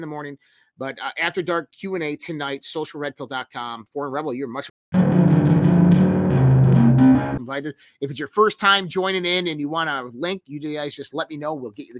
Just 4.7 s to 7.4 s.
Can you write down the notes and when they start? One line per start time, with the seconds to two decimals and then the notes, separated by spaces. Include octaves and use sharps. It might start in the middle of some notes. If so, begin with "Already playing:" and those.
4.94 G1 G2 D3 F#3
5.11 F3
5.28 E3
5.45 E3
5.63 F3
5.91 G3
5.96 F#3
6.30 C2 C3
6.64 F3
6.75 A#3
6.98 C4
7.15 C#4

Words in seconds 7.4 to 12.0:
invited. If it's your first time joining in and you want a link you guys just let me know. We'll get you the